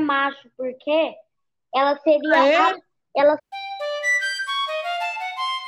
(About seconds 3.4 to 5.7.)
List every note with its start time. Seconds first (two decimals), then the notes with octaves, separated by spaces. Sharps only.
3.52 G5
3.80 D5
4.03 B6
4.21 G6
4.47 C#6
4.68 D#5
4.84 F5
5.01 A5
5.20 F#5
5.37 C6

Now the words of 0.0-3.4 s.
macho, porque ela Ah, seria é? a- ela